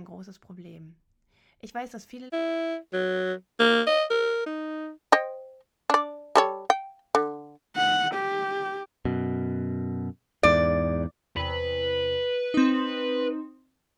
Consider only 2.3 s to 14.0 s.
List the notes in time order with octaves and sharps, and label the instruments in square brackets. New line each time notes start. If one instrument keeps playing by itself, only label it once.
[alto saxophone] E4
F#3
A#3
D#5
A#4
D#4
[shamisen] C5 D#5 G5
D4 D5
G3 A4 C#5
G5
D3
[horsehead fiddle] F#5
G4
[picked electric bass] F#2 B2
[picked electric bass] E2 G#2 [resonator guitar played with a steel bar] D5
[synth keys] E2 C3 [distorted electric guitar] B4
[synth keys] C4 D#4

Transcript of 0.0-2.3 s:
großes Problem. Ich weiß, dass viele